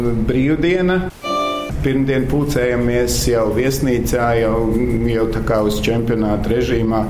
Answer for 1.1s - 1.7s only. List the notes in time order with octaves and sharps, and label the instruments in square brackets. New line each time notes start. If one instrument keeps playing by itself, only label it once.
[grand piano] G3 D4 F4 C5 E5 [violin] D5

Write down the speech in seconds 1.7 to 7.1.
Pirmdien pulcējamies jau viesnīcā, jau, jau tā kā uz čempionātu režīmā.